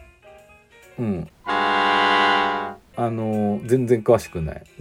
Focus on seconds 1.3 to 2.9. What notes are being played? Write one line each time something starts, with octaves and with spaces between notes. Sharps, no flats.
G2 G#3 F#4 F5 G5 B5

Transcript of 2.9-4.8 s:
あの全然詳しくない。